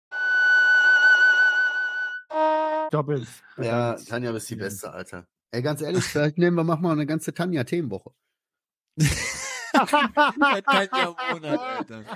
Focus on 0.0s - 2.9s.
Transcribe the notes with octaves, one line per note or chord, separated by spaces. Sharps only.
F#6
D#4